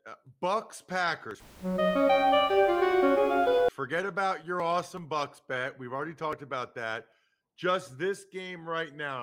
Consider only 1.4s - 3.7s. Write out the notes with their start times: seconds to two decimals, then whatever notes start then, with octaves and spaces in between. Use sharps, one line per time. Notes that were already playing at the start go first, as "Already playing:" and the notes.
1.62 F#3
1.78 D#5
1.95 C#4
2.09 G5
2.33 D5
2.50 G4
2.67 F4
2.82 F#4
3.03 C#4
3.16 G#4
3.30 F5
3.46 B4